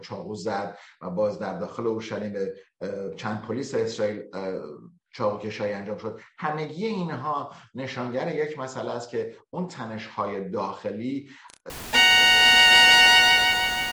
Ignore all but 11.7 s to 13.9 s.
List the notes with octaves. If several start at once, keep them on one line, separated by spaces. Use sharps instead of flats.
F#5 A#5